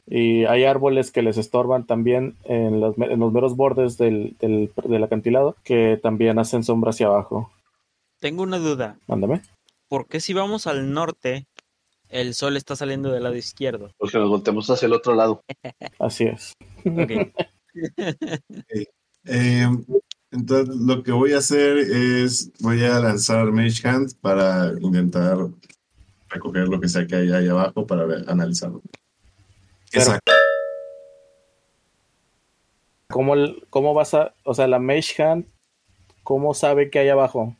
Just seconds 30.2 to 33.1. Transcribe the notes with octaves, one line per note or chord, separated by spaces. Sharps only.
A#4 C#5 D#5 E6 A6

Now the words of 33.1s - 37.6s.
¿cómo, cómo vas a, o sea, la Mage Hand, ¿cómo sabe que hay abajo?